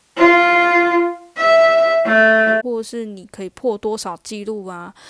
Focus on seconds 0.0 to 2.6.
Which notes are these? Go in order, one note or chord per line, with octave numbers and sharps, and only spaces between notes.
F4
E5
A3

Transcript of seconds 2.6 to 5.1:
或是你可以破多少记录啊，